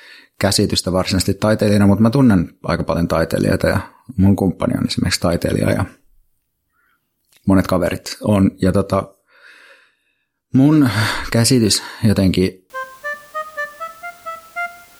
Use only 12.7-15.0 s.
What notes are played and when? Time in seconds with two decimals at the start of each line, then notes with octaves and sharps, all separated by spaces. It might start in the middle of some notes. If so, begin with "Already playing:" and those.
12.74 C5
13.04 D5
13.35 D#5
13.57 D5
13.80 E5
14.03 F5
14.26 E5
14.56 F5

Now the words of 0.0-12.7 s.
käsitystä varsinaisesti taiteilijana, mutta mä tunnen aika paljon taiteilijoita ja mun kumppani on esimerkiksi taiteilija ja monet kaverit on. Ja tota, mun käsitys jotenkin